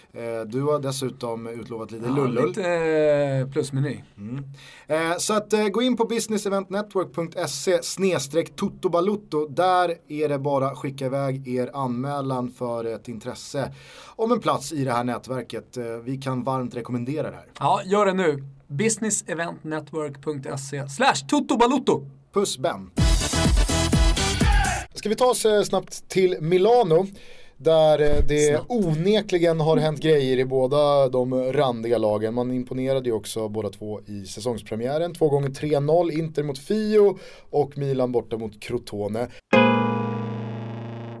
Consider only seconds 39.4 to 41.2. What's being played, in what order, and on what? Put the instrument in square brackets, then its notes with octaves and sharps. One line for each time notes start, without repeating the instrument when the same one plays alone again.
[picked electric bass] A#2 G#3 [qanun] A#3 [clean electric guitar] G#4 B4 [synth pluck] C5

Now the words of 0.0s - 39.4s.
Mm. Du har dessutom utlovat lite ja, lullull. Lite eh, plusmeny. Mm. Eh, så att gå in på businesseventnetwork.se snedstreck totobalutto. Där är det bara att skicka iväg er anmälan för ett intresse om en plats i det här nätverket. Vi kan varmt rekommendera det här. Ja, gör det nu. businesseventnetwork.se slash totobalutto. Puss Ben. Ska vi ta oss eh, snabbt till Milano. Där eh, det Snabbt. onekligen har hänt grejer i båda de randiga lagen. Man imponerade ju också båda två i säsongspremiären. Två gånger 3-0, Inter mot Fio och Milan borta mot Crotone.